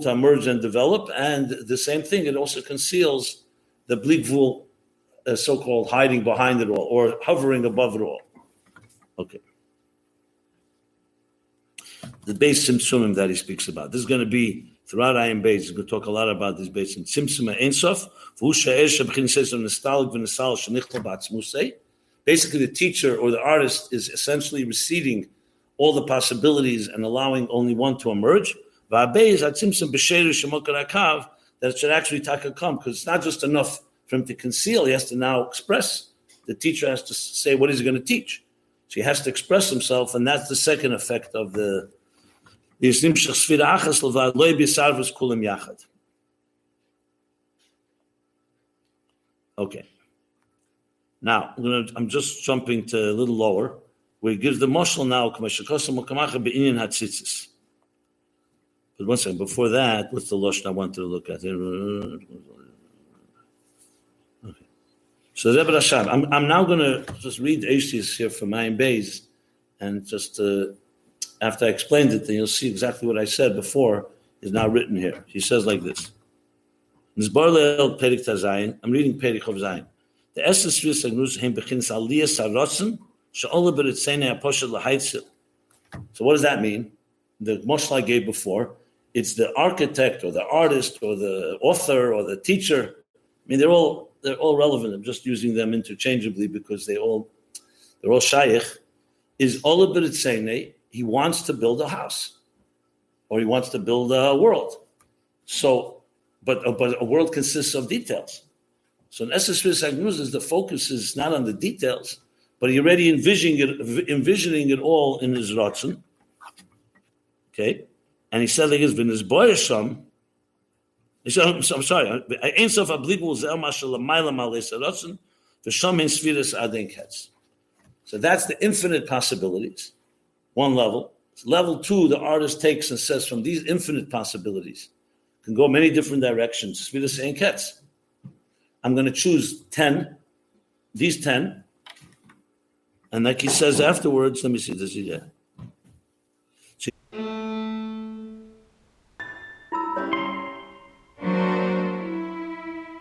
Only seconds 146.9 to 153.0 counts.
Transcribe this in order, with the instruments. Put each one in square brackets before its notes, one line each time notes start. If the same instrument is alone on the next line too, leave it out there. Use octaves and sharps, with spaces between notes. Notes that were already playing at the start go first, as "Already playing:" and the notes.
[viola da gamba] A3
[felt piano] A6
[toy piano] E4 B5 E6
[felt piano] G3 C#4 E4 [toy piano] C#5
[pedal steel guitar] A#5 C6
[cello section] F#3 A#3 D4 F#4 A#4 C5
E4